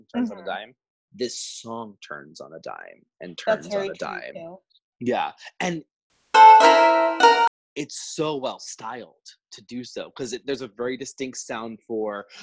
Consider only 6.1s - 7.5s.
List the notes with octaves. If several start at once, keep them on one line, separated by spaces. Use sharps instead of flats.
A4 C5 F#5
E4 A#4 C5 E5
A#4 F#5